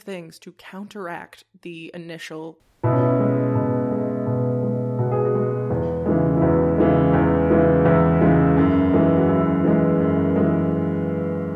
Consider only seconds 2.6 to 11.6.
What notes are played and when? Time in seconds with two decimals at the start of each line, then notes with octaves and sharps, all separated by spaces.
2.83 B2 E4
2.92 C#4
3.00 E4
3.20 G#3
3.55 B2
3.91 G#3
4.26 B2
4.63 G#3
4.98 B2 F#4
5.11 G#4
5.25 F#4
5.35 G#3
5.70 E2
6.06 C#3 E3 G#3
6.37 E4
6.41 E2 F#4
6.78 C#3 E3 G#3
7.13 E2
7.50 C#3 E3 G#3
7.85 E2 E4
8.21 C#3 E3 G#3
8.57 F#2
8.93 E3 G#3
9.17 F#4
9.29 F#2 E4
9.64 E3 G#3
10.00 F#2
10.36 E3 G#3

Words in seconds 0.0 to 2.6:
things to counteract the initial